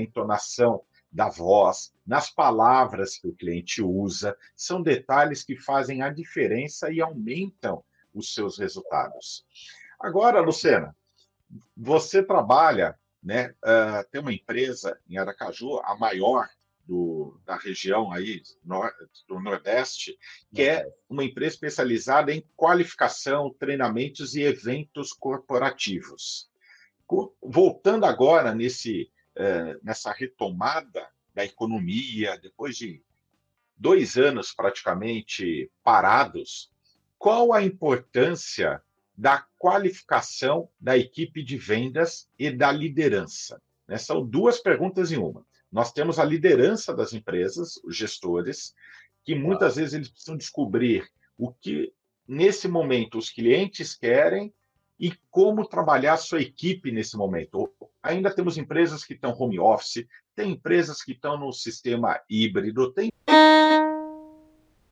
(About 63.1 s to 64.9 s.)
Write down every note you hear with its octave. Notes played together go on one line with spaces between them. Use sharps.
D#4